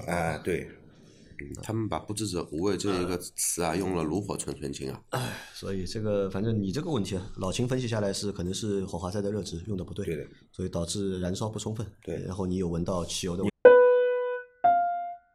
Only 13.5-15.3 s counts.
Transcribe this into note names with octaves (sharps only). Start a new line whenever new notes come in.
B4
F5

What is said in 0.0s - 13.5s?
啊，对，他们把“不知者无畏”这一个词啊，用了炉火纯纯青啊。所以这个反正你这个问题啊，老秦分析下来是可能是火花塞的热值用的不对，对的，所以导致燃烧不充分。对然后你有闻到汽油的味道。